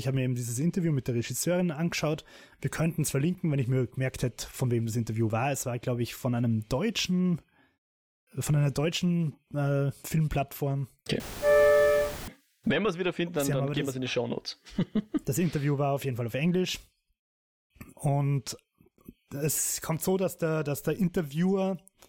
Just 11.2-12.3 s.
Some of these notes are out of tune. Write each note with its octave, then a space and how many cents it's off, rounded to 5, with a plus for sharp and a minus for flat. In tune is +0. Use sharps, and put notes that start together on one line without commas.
A4 -45 D5 +0